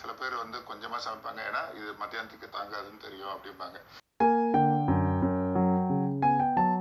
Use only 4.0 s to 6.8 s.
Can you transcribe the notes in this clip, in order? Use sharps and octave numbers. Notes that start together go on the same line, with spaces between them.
A#3 G#5
D3 G5
F#2
F#2
F#3
C#3
B3 G#5
G5
F#3 A5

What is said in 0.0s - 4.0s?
சில பேர் வந்து கொஞ்சமாக சமைப்பாங்க. ஏன்னா இது மத்தியானத்துக்கு தாங்காதுன்னு தெரியும் அப்படிம்பாங்க.